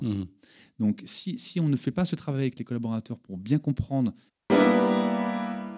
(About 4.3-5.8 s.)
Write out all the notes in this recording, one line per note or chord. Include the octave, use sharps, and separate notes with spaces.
G3 A#3 B3 D4 E4